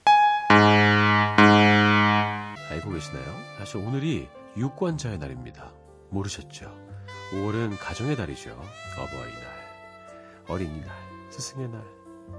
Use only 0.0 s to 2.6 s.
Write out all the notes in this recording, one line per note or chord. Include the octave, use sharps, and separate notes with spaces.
G#5
G#2
G#2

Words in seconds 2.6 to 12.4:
알고 계시나요? 사실 오늘이 유권자의 날입니다. 모르셨죠? 5월은 가정의 달이죠. 어버이날, 어린이날, 스승의 날,